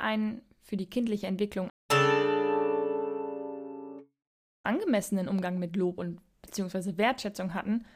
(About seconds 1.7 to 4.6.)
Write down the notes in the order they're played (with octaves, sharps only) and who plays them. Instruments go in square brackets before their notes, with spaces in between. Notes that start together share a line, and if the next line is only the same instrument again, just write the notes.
[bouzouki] C#3 G3 D4 A4